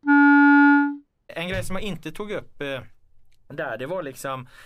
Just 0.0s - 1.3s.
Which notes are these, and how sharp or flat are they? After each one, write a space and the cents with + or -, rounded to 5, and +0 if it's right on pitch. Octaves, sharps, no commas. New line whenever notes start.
D4 -45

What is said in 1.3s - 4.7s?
En grej som jag inte tog upp eh, där det var liksom